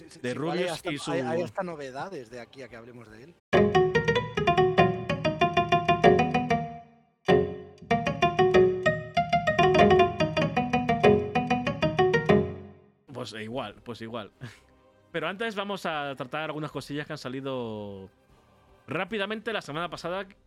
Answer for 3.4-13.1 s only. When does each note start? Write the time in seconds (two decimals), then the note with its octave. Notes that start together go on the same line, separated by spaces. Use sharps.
3.53 F#2 F3 G#3 C#5
3.75 F#4
3.95 A#4
4.08 A#4
4.16 B4
4.37 G#4
4.47 F4
4.58 F#4
4.78 B2 F#3 F4
5.10 C#4
5.25 D#4
5.41 F4
5.57 F4
5.72 F4
5.89 F4
6.04 F2 C#3 F#3 A#3
6.19 B3
6.35 B3
6.51 A#3
7.29 F2 C#3 F#3
7.91 A#3
8.07 C#4
8.23 F4
8.39 F#4
8.54 B2 F#3 G#4
8.86 D#5
9.17 F5
9.33 F5
9.47 D#5
9.59 F4
9.63 F#4
9.75 D#4
9.79 F#2 F3 G#3 F4
9.91 F#4
9.99 F4
10.20 D#4
10.37 D#4
10.42 C#4
10.57 B3
10.74 B3
10.89 A#3
11.04 F#2 C#3 G#3 B3
11.36 B3
11.51 B3
11.67 C#4
11.83 D#4
11.99 F#4
12.14 A#4
12.29 F#2 C#3 G#3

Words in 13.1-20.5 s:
Pues igual, pues igual. Pero antes vamos a tratar algunas cosillas que han salido rápidamente la semana pasada.